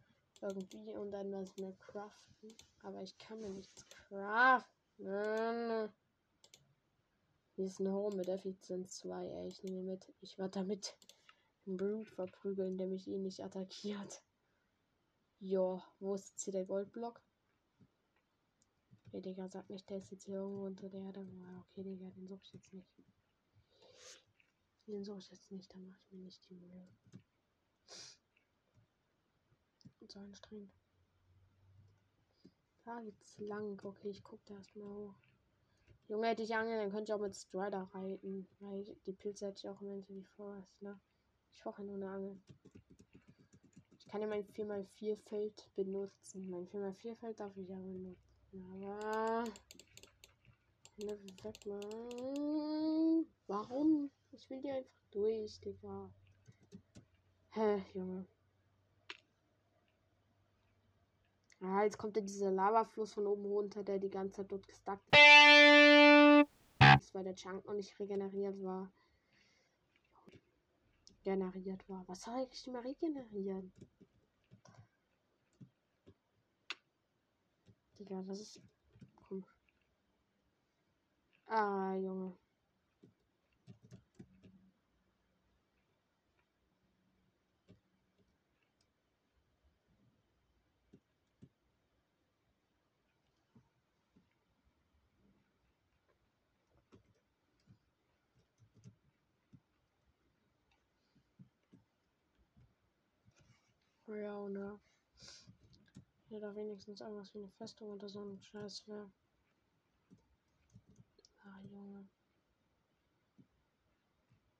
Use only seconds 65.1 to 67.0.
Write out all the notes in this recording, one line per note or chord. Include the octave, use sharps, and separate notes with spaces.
D4
C#2